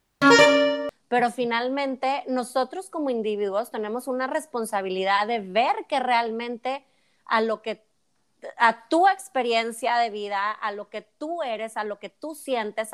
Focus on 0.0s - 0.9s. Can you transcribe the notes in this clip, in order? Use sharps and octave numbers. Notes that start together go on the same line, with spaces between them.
C#4
A#4
D5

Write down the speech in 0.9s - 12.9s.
Pero finalmente nosotros como individuos tenemos una responsabilidad de ver que realmente a lo que a tu experiencia de vida, a lo que tú eres, a lo que tú sientes,